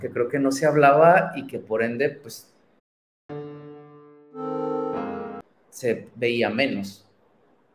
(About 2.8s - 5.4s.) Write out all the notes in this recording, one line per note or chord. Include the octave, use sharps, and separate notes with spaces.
D3
D#3 C4 A4
F2 G#3 A#3